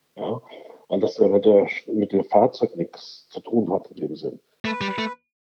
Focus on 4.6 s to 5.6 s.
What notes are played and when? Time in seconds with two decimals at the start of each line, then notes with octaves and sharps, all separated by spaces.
4.65 A3 B4
4.81 G3
4.99 A3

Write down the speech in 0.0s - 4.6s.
Ja? Weil das ja mit, der, mit dem Fahrzeug nichts zu tun hat in dem Sinn.